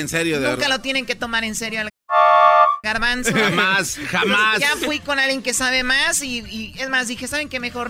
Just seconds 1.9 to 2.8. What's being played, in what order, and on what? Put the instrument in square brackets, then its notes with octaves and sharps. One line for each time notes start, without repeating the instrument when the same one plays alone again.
[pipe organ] D#5 F5 A5 [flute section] C#6 D6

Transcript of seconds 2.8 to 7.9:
garbanzo. Jamás, jamás. Ya fui con alguien que sabe más y, y es más, dije, ¿saben que mejor